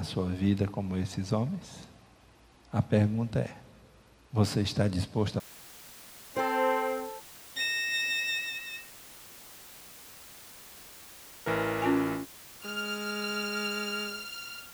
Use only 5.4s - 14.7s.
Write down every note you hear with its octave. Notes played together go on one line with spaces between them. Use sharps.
C4 A4 C5
A#6 E7
A1 E3 A#4
C#4 F4 G#5
G#3 F6